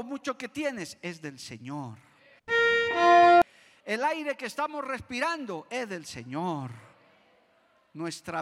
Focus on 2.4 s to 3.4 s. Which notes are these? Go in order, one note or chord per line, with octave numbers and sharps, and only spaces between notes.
A#4
F4